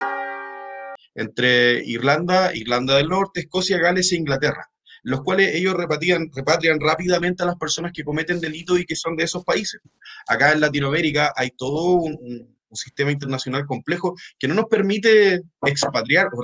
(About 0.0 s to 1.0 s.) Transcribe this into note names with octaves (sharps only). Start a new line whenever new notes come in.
C#4 G4 A#4